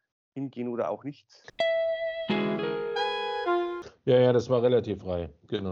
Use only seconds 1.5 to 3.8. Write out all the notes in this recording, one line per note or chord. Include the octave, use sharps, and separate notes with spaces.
E5
D3 E3 G#3 C#4 F#4 G#4
G#4 A#4
B4 G#5
F4